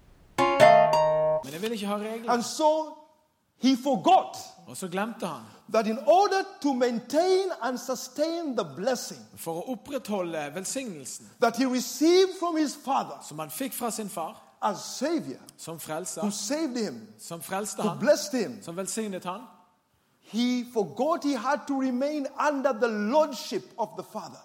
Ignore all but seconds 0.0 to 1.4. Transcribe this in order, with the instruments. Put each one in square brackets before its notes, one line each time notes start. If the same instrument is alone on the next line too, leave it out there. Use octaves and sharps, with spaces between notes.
[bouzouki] C#4 [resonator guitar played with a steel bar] F4
[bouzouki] D#3 [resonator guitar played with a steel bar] A3 D#5 F5
[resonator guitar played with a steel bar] A#5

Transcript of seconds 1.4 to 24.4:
men jeg vil ikke ha regler. And so he forgot Og så glemte han. that in order to maintain and sustain the blessing For å opprettholde velsignelsen that he received from his father som han fikk fra sin far, as savior, som who saved him, som frelste who han, blessed him, som velsignet han, he forgot he had to remain under the lordship of the father.